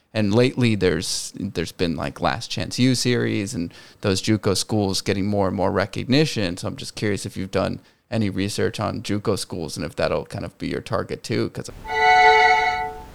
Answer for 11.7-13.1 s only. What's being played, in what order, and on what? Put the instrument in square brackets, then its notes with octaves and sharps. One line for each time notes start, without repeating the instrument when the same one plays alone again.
[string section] A4 F#5 B6 C#7